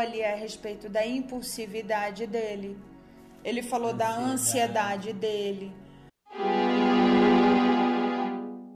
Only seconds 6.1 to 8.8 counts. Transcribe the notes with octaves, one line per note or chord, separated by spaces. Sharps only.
G3 G#3 B3 F4 G4 G#4